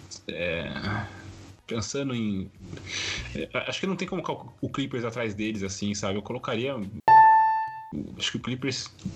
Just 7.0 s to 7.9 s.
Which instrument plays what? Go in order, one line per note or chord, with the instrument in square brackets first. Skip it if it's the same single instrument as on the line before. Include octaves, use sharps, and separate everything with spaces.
[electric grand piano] A5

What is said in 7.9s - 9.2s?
Acho que o Clippers